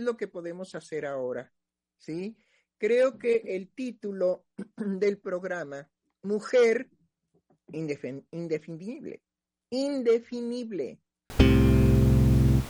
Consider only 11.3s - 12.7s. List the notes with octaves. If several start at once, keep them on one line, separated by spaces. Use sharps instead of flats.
C2 A2 C3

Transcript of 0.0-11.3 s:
lo que podemos hacer ahora, ¿sí? Creo que el título del programa, Mujer indefinible, indefinible,